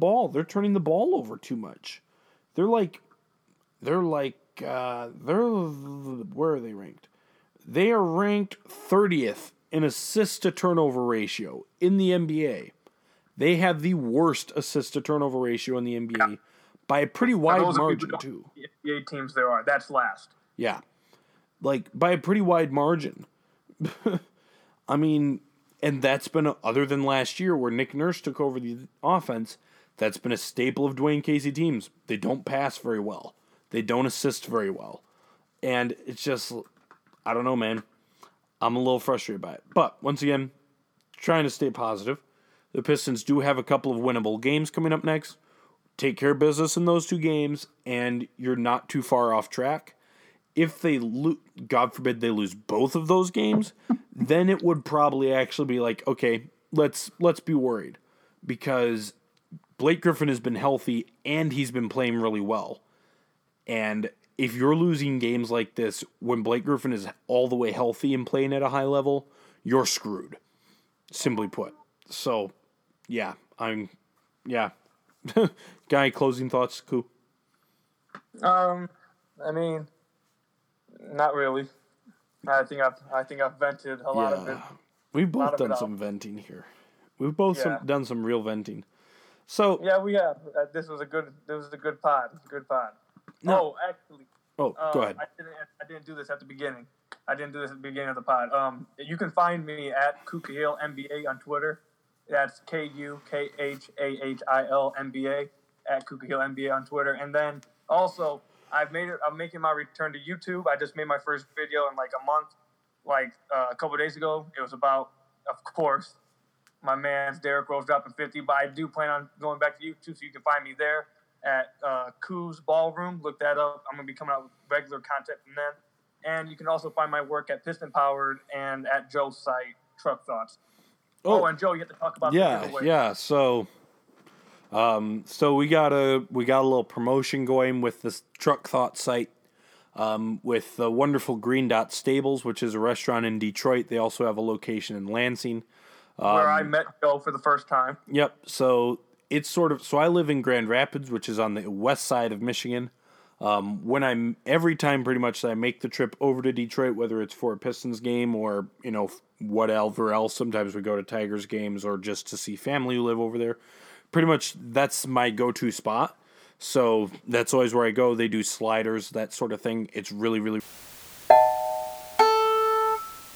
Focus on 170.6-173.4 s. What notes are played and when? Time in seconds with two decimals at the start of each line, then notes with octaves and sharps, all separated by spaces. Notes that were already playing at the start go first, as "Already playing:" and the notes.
171.30 D#5 F#5 A5
172.19 A4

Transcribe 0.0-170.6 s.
ball. They're turning the ball over too much. They're like they're like uh they're where are they ranked? They are ranked 30th in assist to turnover ratio in the NBA. They have the worst assist to turnover ratio in the NBA by a pretty wide margin too. NBA teams there are. That's last. Yeah. Like by a pretty wide margin. I mean, and that's been other than last year where Nick Nurse took over the offense, that's been a staple of Dwane Casey teams. They don't pass very well. They don't assist very well. And it's just I don't know, man. I'm a little frustrated by it. But once again, trying to stay positive. The Pistons do have a couple of winnable games coming up next. Take care of business in those two games, and you're not too far off track. If they, lose, God forbid, they lose both of those games, then it would probably actually be like, okay, let's let's be worried because Blake Griffin has been healthy and he's been playing really well, and if you're losing games like this when Blake Griffin is all the way healthy and playing at a high level, you're screwed. Simply put. So, yeah, I'm, yeah. Guy, closing thoughts, Cool. Um, I mean, not really. I think I've I think I've vented a lot of it. We've both done some venting here. We've both Yeah. some, done some real venting. So, Yeah, we have. Uh, this was a good. This was a good pod. Good pod. No. Oh, actually, oh, uh, go ahead. I didn't. I didn't do this at the beginning. I didn't do this at the beginning of the pod. Um, you can find me at Kuka Hill NBA on Twitter. That's K U K H A H I L M B A at Kuka Hill NBA on Twitter. And then also, I've made it. I'm making my return to YouTube. I just made my first video in like a month, like uh, a couple days ago. It was about, of course, my man's Derrick Rose dropping 50. But I do plan on going back to YouTube, so you can find me there at uh, Koo's Ballroom. Look that up. I'm gonna be coming out with regular content from then. And you can also find my work at Piston Powered and at Joe's site, Truck Thoughts. Oh, and Joe, you have to talk about the yeah, yeah. So, um, so we got a we got a little promotion going with this Truck Thought site, um, with the wonderful Green Dot Stables, which is a restaurant in Detroit. They also have a location in Lansing. where Um, I met Joe for the first time. Yep. So it's sort of so I live in Grand Rapids, which is on the west side of Michigan. Um, when I'm every time pretty much that I make the trip over to Detroit, whether it's for a Pistons game or you know whatever else, sometimes we go to Tigers games or just to see family who live over there. Pretty much that's my go-to spot. So that's always where I go. They do sliders, that sort of thing. It's really, really,